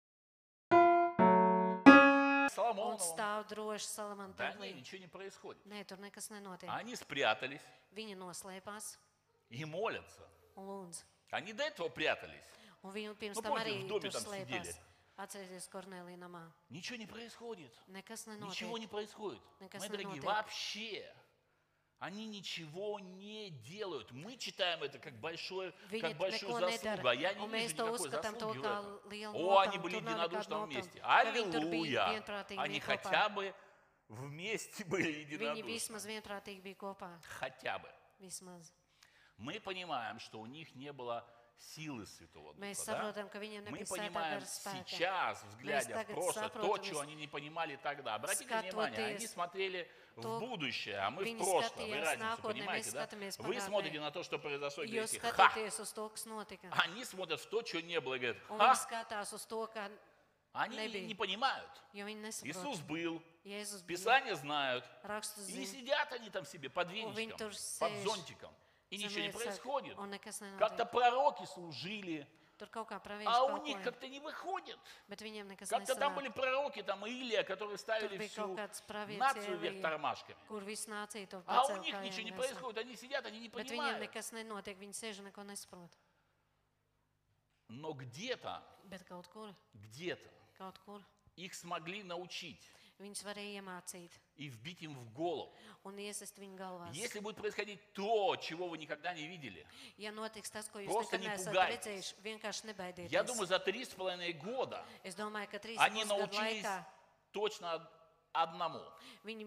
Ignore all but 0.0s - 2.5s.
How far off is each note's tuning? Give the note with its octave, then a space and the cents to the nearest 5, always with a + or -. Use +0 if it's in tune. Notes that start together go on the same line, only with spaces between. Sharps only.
F4 -15 B5 +25
F#3 +0 A3 +5
C#4 +0 D#6 -25